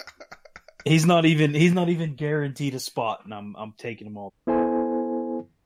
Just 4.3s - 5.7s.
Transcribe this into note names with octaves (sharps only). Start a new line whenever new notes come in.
B3 E4 A4 C5 G#5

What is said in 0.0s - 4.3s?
he's not even he's not even guaranteed a spot, and I'm I'm taking him all